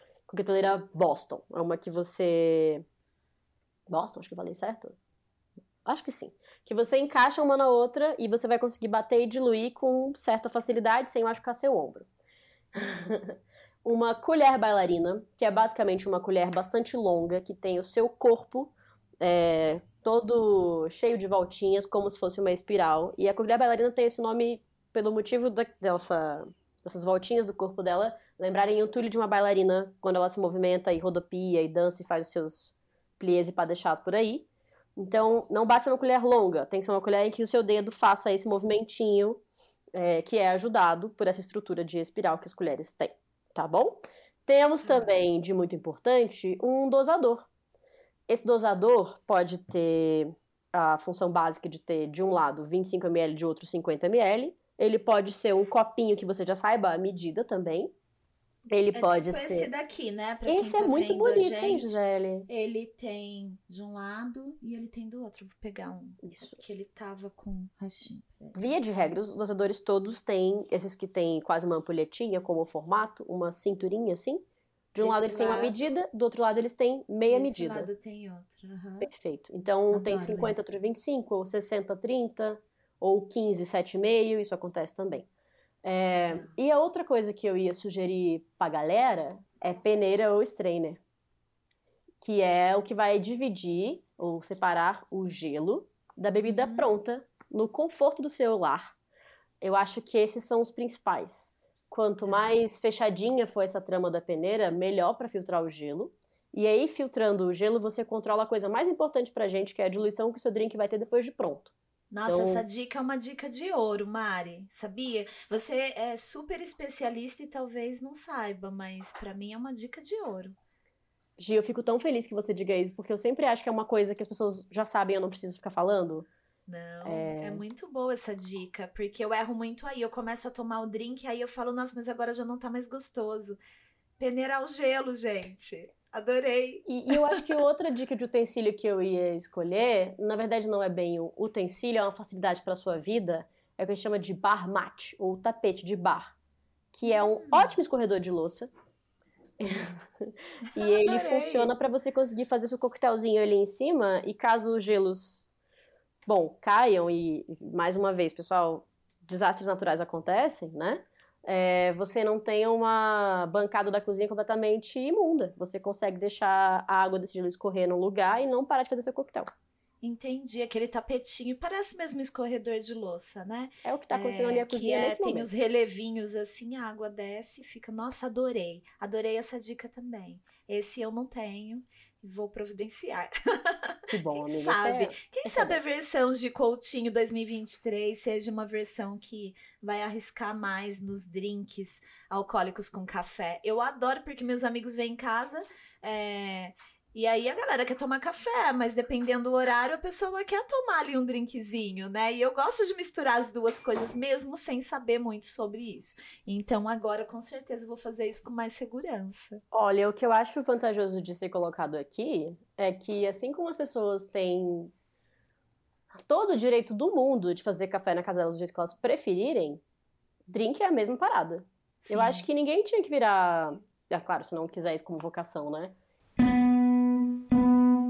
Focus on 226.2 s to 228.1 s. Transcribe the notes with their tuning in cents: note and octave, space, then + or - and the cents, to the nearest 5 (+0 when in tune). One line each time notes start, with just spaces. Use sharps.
B3 +0
B3 +10